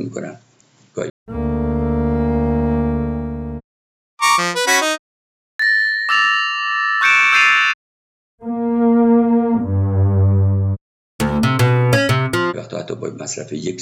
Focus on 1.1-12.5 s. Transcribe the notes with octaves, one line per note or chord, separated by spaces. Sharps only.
D2 A#3
A#5 C#6 D6
F3
B4
C#4 F#4 B5
D#4
A6 A#6
D6 E6 A6 F7
C#6 F#6 G6 C#7 D7 E7
E6 G6 A6 C7 D#7 F7
A#3
G2
D2
C3
B2
C#4
C3
F3